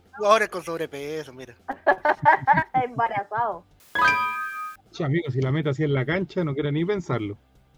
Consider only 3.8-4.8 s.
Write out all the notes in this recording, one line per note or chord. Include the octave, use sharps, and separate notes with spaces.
B5 D#6 G6 G#6 D7